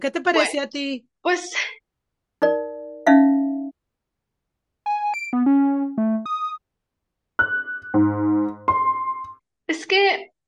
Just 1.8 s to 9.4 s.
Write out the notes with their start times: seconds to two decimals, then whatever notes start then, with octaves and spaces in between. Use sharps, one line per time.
2.42 D#4 A#4 D5
3.07 C#4 D#4 E5 F5
4.86 G#5
5.14 D7
5.33 B3
5.46 C#4
5.98 A3
6.26 D#6
7.39 F#6
7.94 G#2
8.68 C6